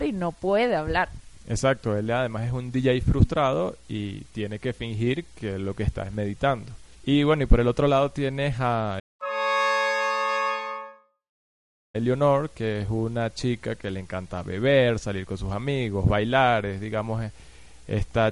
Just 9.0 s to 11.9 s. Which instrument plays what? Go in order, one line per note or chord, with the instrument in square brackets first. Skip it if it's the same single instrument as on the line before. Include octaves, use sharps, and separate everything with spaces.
[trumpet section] A3 C#5 A5 C6 C#6 D#6